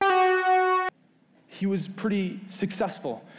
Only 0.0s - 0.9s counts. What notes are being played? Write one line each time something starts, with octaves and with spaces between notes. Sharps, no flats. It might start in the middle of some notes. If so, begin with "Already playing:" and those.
G4
F#4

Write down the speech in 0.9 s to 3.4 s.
he was pretty successful.